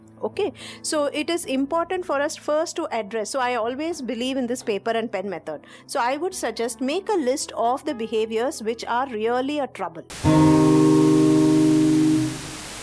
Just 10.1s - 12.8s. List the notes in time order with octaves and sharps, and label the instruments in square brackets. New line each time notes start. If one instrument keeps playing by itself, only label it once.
[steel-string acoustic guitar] C3 D#3 D#4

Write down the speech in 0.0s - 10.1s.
okay. So it is important for us first to address. So i always believe in this paper and pen method. So i would suggest make a list of the behaviors which are really a trouble.